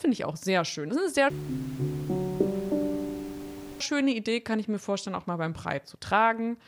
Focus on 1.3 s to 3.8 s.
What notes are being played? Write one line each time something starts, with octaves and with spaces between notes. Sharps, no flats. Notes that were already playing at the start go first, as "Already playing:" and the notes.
Already playing: D2
C3
D2
F#3
G3
D4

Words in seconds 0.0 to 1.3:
finde ich auch sehr schön. Das ist eine sehr